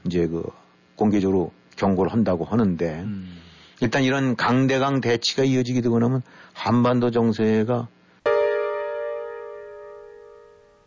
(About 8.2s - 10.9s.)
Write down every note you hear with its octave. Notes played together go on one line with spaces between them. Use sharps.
G#4 A#4 D5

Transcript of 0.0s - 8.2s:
이제 그 공개적으로 경고를 한다고 하는데 음. 일단 이런 강대강 대치가 이어지게 되고 나면 한반도 정세가